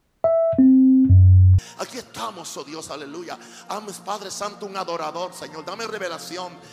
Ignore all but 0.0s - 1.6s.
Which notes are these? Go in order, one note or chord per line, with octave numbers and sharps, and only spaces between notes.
E5
C4
F#2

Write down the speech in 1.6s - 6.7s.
Aquí estamos, oh Dios, aleluya. Ames, Padre Santo, un adorador, Señor. Dame revelación